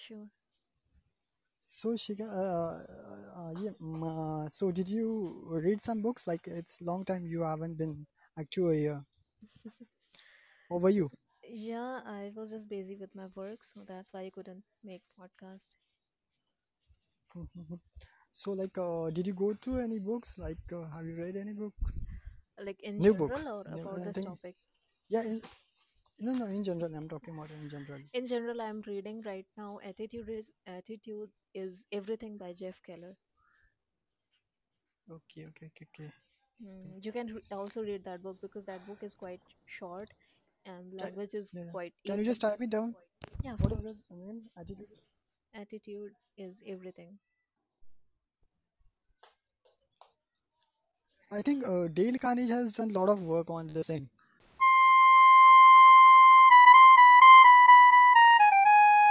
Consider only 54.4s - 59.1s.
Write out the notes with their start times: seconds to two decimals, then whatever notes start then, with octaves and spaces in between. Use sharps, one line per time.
54.61 C6
56.51 B5
56.67 B5
56.74 C6
56.98 B5
57.21 C6
57.44 B5
57.68 B5
57.92 B5
58.15 A#5
58.39 G#5
58.52 G5
58.65 G#5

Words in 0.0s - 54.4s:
sure. So, Shikha, uh, uh, yeah, mm, uh, so did you read some books? Like it's long time you haven't been active here. How were you? Yeah, I was just busy with my work, so that's why I couldn't make podcast. So, like, uh, did you go through any books? Like, uh, have you read any book? Like in New book? general or New, about I this think, topic? yeah. In, no, no. In general, I'm talking about in general. In general, I'm reading right now Attitude is Attitude is Everything by Jeff Keller. Okay, okay, okay, okay. Interesting. Mm, you can re- also read that book because that book is quite short and language is yeah. quite Can you just type it down? Yeah, of What is course. the name? Attitude. Attitude is everything. I think uh, Dale Carnegie has done a lot of work on this thing.